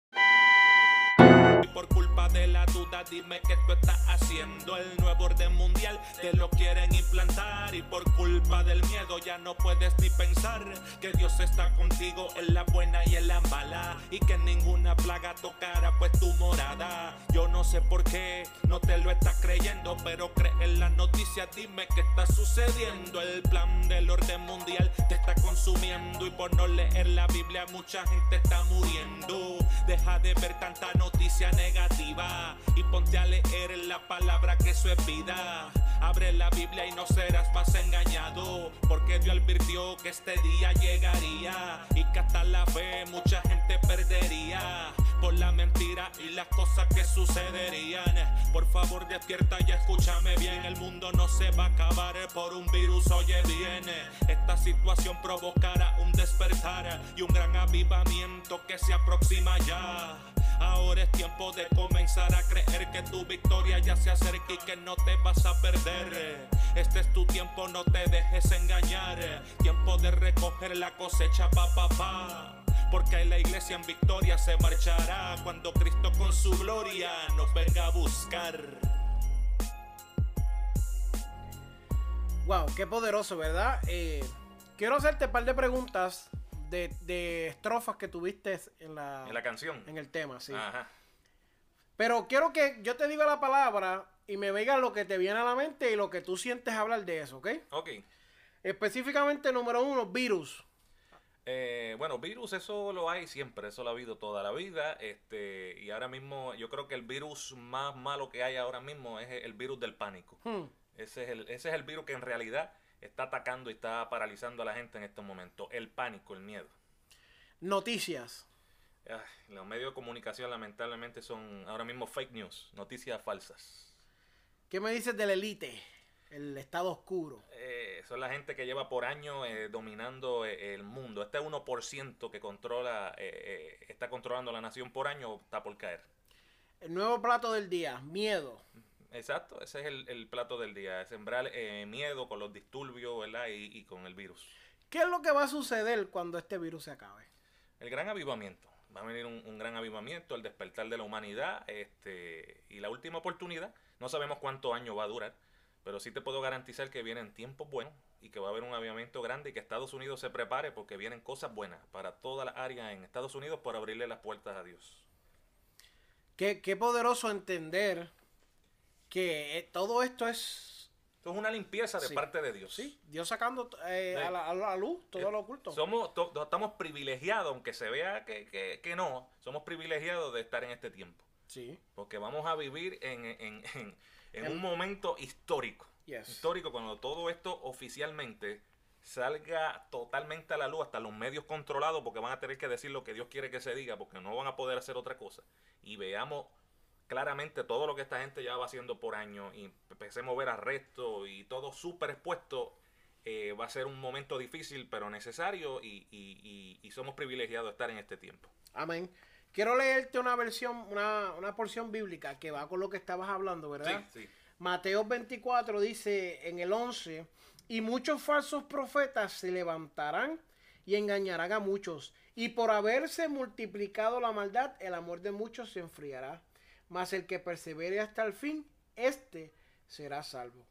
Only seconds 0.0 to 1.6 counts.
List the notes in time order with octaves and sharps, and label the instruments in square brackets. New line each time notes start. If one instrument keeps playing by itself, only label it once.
[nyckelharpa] G5 B5
[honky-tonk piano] F2 B2 [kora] E3 F3 F#4 [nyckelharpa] F#5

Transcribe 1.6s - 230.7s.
Y por culpa de la duda, dime qué tú estás haciendo. El nuevo orden mundial te lo quieren implantar. Y por culpa del miedo ya no puedes ni pensar que Dios está contigo en la buena y en la mala. Y que ninguna plaga tocará pues tu morada. Yo no sé por qué no te lo estás creyendo, pero cree en la noticia, dime qué está sucediendo. El plan del orden mundial te está consumiendo. Y por no leer la Biblia, mucha gente está muriendo. Deja de ver tanta noticia negativa y ponte a leer la palabra que eso es vida. Abre la Biblia y no serás más engañado. Porque Dios advirtió que este día llegaría y que hasta la fe mucha gente perdería por la mentira y las cosas que sucederían. Por favor, despierta y escúchame bien. El mundo no se va a acabar por un virus, oye bien. Esta situación provocará un despertar y un gran avivamiento que se aproxima ya. Ahora es tiempo de comenzar a creer que tu victoria ya se acerca y que no te vas a perder. Este es tu tiempo, no te dejes engañar. Tiempo de recoger la cosecha, pa pa pa. Porque la iglesia en victoria se marchará cuando Cristo con su gloria nos venga a buscar. Wow, qué poderoso, ¿verdad? Eh, quiero hacerte un par de preguntas de, de estrofas que tuviste en la, En la canción. en el tema, sí. Ajá. Pero quiero que yo te diga la palabra y me digas lo que te viene a la mente y lo que tú sientes hablar de eso, ¿ok? Ok. Específicamente, número uno, virus. Eh, bueno, virus, eso lo hay siempre, eso lo ha habido toda la vida. Este, y ahora mismo, yo creo que el virus más malo que hay ahora mismo es el virus del pánico. Hmm. Ese, es el, ese es el virus que en realidad está atacando y está paralizando a la gente en estos momentos. El pánico, el miedo. Noticias. Ay, los medios de comunicación lamentablemente son ahora mismo fake news, noticias falsas. ¿Qué me dices de la élite? El estado oscuro. Eh, son la gente que lleva por años eh, dominando eh, el mundo. Este 1% que controla, está controlando la nación por año está por caer. El nuevo plato del día, miedo. Exacto, ese es el, el plato del día, sembrar eh, miedo con los disturbios ¿verdad? Y, y con el virus. ¿Qué es lo que va a suceder cuando este virus se acabe? El gran avivamiento, va a venir un, un gran avivamiento, el despertar de la humanidad este, y la última oportunidad. No sabemos cuántos años va a durar, pero sí te puedo garantizar que vienen tiempos buenos y que va a haber un avivamiento grande y que Estados Unidos se prepare porque vienen cosas buenas para toda la área en Estados Unidos por abrirle las puertas a Dios. Qué, qué poderoso entender que eh, todo esto es Esto es una limpieza de Sí. parte de Dios. sí, Dios sacando eh, Sí. a, la, a la luz todo Eh, lo oculto. Somos, to- estamos privilegiados, aunque se vea que, que- que no, somos privilegiados de estar en este tiempo. Sí. Porque vamos a vivir en, en- en- en En- un momento histórico. Yes. Histórico cuando todo esto oficialmente salga totalmente a la luz, hasta los medios controlados, porque van a tener que decir lo que Dios quiere que se diga, porque no van a poder hacer otra cosa. Y veamos claramente todo lo que esta gente ya va haciendo por años y empecemos a ver arrestos y todo súper expuesto. eh, va a ser un momento difícil pero necesario y, y- y- y somos privilegiados de estar en este tiempo. Amén. Quiero leerte una versión, una, una porción bíblica que va con lo que estabas hablando, ¿verdad? Sí, sí. Mateo 24 dice en el 11, y muchos falsos profetas se levantarán y engañarán a muchos, y por haberse multiplicado la maldad, el amor de muchos se enfriará. Mas el que persevere hasta el fin, este será salvo.